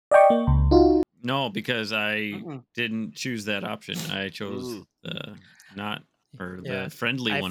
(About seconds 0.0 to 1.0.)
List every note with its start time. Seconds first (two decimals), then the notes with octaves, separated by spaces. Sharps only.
0.11 D5 D#5 G5 C#6
0.30 A#3
0.47 C#2
0.71 D#4 F4 F#4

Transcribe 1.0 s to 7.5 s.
No, because I Mm-mm. didn't choose that option. I chose Ooh. the not or the friendly I one.